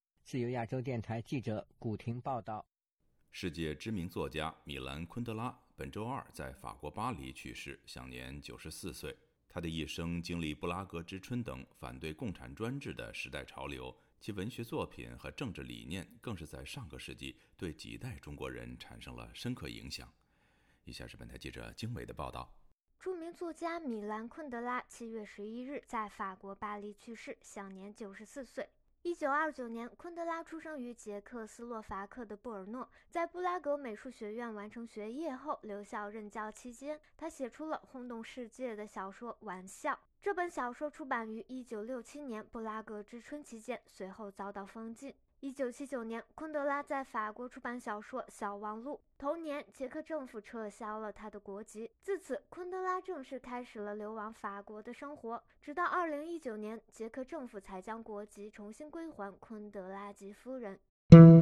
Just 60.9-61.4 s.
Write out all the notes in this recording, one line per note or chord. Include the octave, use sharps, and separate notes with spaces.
E3